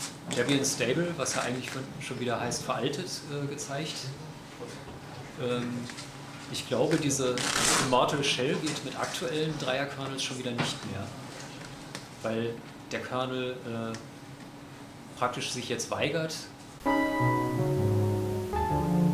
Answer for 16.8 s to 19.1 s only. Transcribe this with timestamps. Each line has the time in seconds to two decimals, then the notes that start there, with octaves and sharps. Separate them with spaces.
16.86 C#4 D#4 G#4 B5
17.20 B2
17.58 C#3 F#3
17.77 G#2
18.53 D#2 G#4 A5
18.70 D3 F3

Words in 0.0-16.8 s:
Debian Stable, was ja eigentlich schon- wieder heißt veraltet, äh, gezeigt. Ähm, ich glaube, diese Immortal Shell geht mit aktuellen Dreier-Kernels schon wieder nicht mehr, weil der Kernel äh, praktisch sich jetzt weigert,